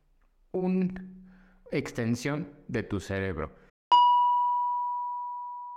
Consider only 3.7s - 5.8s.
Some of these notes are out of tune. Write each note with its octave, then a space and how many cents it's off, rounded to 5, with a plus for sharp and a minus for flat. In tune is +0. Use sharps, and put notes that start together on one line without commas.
B5 -20